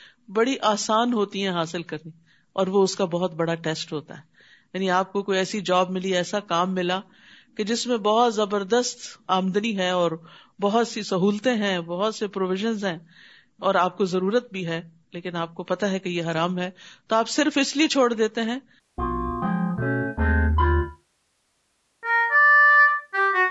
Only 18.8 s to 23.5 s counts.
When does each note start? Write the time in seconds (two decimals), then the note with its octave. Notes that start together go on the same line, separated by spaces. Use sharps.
18.98 A#1 B2 F4
19.42 F#2 F3 G#3 G5
19.78 B2 A3 C#4
20.17 D#2 G#3 A3 C4
20.58 D2 F4 B5
22.04 A#4
22.31 D5
23.14 G4
23.34 F#4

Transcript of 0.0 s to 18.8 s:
بڑی آسان ہوتی ہیں حاصل کرنی، اور وہ اس کا بہت بڑا ٹیسٹ ہوتا ہے۔ یعنی آپ کو کوئی ایسی جاب ملی، ایسا کام ملا کہ جس میں بہت زبردست آمدنی ہے اور بہت سی سہولتیں ہیں، بہت سے پروویژنز ہیں، اور آپ کو ضرورت بھی ہے، لیکن آپ کو پتا ہے کہ یہ حرام ہے۔ تو آپ صرف اس لیے چھوڑ دیتے ہیں